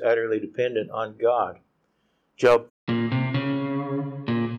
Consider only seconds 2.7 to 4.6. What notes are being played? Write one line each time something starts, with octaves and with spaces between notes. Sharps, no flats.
A#2
C3
C#3
A#2